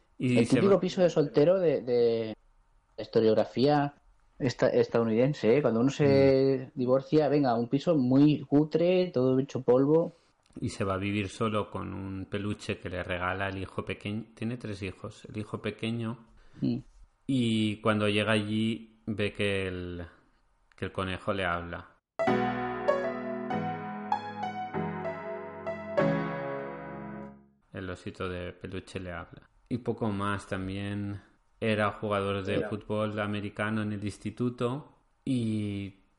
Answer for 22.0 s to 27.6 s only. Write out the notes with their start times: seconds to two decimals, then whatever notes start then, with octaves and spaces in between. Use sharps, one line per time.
22.19 E5
22.27 B1 B2 G#3 B3 F#5
22.88 C#5
23.04 E5
23.50 G#2 E3 B3 F#5
24.12 G#5
24.43 F#5
24.74 F#2 E3 G#3
25.05 E5
25.67 E5
25.97 C#2 C#3 E3 G#3 C#4 C#5